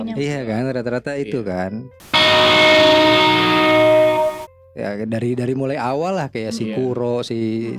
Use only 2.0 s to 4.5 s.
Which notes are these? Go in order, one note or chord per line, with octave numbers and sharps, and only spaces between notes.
D#4 F#4